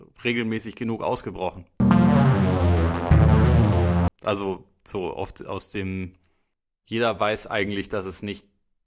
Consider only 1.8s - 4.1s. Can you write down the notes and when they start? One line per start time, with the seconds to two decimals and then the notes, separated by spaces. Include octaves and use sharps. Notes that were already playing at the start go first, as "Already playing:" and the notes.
Already playing: E2 B2 G3 A#3
1.91 F3
2.07 D3
2.15 C#3
2.25 C3
2.33 G2
2.42 F#2
2.59 F2
2.76 E2
2.94 F2
3.10 D#2 A2 D3 F3
3.28 A2
3.44 B2
3.53 A#2
3.62 G#2
3.71 F2